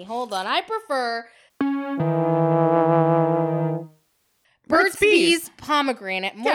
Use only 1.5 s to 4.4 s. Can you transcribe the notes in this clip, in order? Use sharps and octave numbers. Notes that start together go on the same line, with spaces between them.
C#4
D#3 E3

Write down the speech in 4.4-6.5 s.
Burt's Burt's, Bees. Bees. pomegranate Yeah.